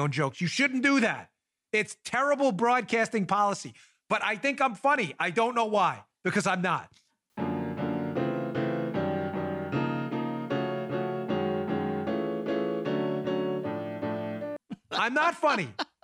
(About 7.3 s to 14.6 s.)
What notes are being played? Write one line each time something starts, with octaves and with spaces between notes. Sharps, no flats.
F#2 D3 F3 A#3
F#2 D3 F3 A#3
C#3 E3 A3 C4 F4
C#3 E3 A3 C4 F4
F#2 D#3 G3
F#2 D#3 G3
C#3 F3 A#3 D#4
C#3 F3 A#3 D#4
C#3 F3 A3 C#4 F#4
C#3 F3 A3 C#4 F#4
F#2 D#3 G#3 C#4 F#4
F#2 D#3 G#3 C#4 F#4
E3 A3 C#4 F4 G#4
E3 A3 C#4 F4 G#4
D3 F#3 A3 C#4
D3 F#3 A3 C#4
A2 F3 A3 D4
A2 F3 A3 D4
D4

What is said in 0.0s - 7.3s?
own jokes. You shouldn't do that. It's terrible broadcasting policy. But I think I'm funny. I don't know why, because I'm not.